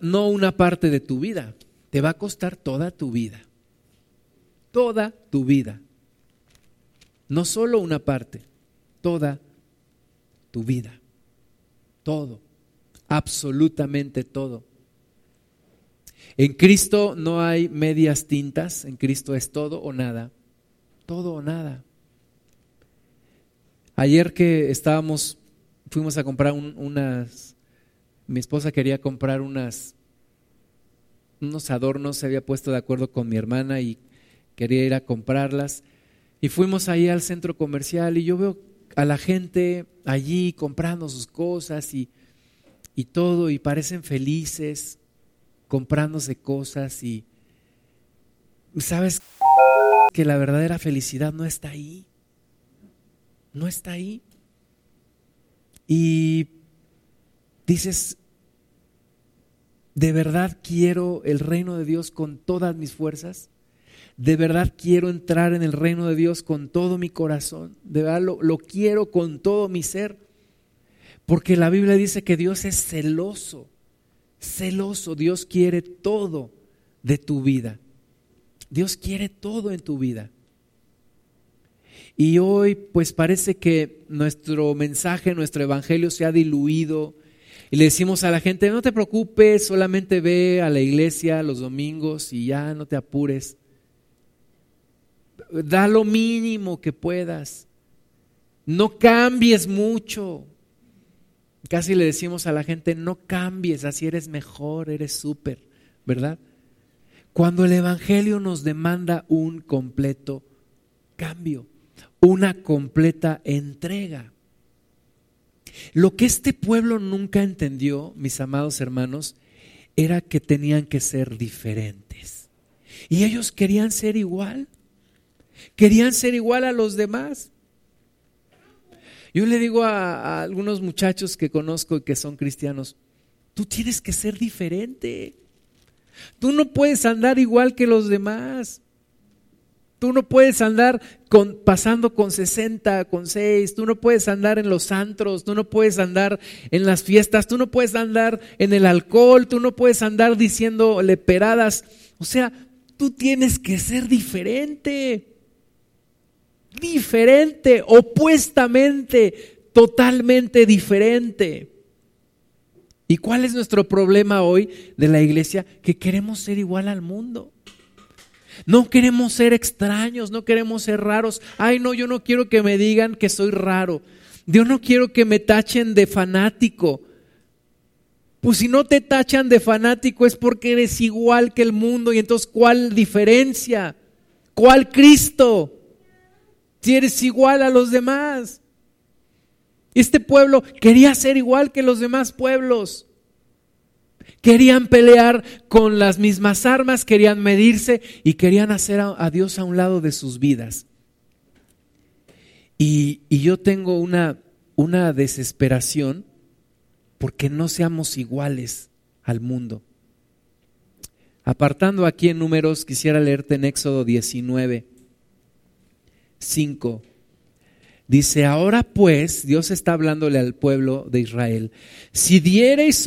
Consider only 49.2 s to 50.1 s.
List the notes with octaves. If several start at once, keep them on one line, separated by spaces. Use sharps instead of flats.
G5 A#5
C5 E5 F6 D#7
G#4 F#6
F#5 A5 D#7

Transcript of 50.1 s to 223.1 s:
que la verdadera felicidad no está ahí. No está ahí. Y dices, ¿de verdad quiero el reino de Dios con todas mis fuerzas? ¿De verdad quiero entrar en el reino de Dios con todo mi corazón? ¿De verdad lo, lo quiero con todo mi ser? Porque la Biblia dice que Dios es celoso celoso. Dios quiere todo de tu vida. Dios quiere todo en tu vida. Y hoy pues parece que nuestro mensaje, nuestro evangelio se ha diluido y le decimos a la gente, no te preocupes, solamente ve a la iglesia los domingos y ya no te apures. Da lo mínimo que puedas. No cambies mucho. Casi le decimos a la gente, no cambies, así eres mejor, eres súper, ¿verdad? Cuando el Evangelio nos demanda un completo cambio, una completa entrega. Lo que este pueblo nunca entendió, mis amados hermanos, era que tenían que ser diferentes. Y ellos querían ser igual. Querían ser igual a los demás. Yo le digo a, algunos muchachos que conozco y que son cristianos, tú tienes que ser diferente. Tú no puedes andar igual que los demás. Tú no puedes andar con, pasando con 60, con 6, tú no puedes andar en los antros, tú no puedes andar en las fiestas, tú no puedes andar en el alcohol, tú no puedes andar diciendo leperadas. O sea, tú tienes que ser diferente diferente, opuestamente, totalmente diferente. ¿Y cuál es nuestro problema hoy de la iglesia? Que queremos ser igual al mundo. No queremos ser extraños, no queremos ser raros. Ay, no, yo no quiero que me digan que soy raro. Yo no quiero que me tachen de fanático. Pues si no te tachan de fanático es porque eres igual que el mundo y entonces ¿cuál diferencia? ¿Cuál Cristo? si eres igual a los demás. Este pueblo quería ser igual que los demás pueblos. Querían pelear con las mismas armas, querían medirse y querían hacer a, Dios a un lado de sus vidas. Y, y yo tengo una, una desesperación porque no seamos iguales al mundo. Apartando aquí en números, quisiera leerte en Éxodo 19. 5. Dice, ahora pues, Dios está hablándole al pueblo de Israel, si diereis